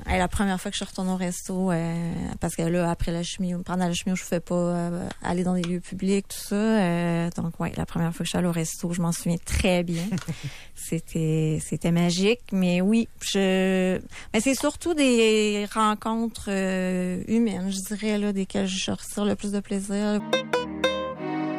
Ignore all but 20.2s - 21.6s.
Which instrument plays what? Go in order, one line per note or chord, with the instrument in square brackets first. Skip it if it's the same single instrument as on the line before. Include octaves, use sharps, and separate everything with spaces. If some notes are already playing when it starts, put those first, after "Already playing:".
Already playing: [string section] D#2 D#3 A3 D#4
[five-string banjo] C5
[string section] D#2 D#3 G3 [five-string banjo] B4
[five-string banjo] C5
[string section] D#3 G3 C4 D#4 F#4